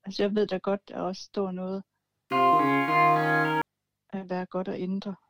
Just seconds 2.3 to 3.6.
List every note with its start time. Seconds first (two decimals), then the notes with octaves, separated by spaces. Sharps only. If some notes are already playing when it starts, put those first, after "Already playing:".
2.31 C3 F4
2.52 D#3
2.59 C#3 C#4
2.88 D#3 F4
3.16 C#4
3.45 A#4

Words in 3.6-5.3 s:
at være godt at ændre.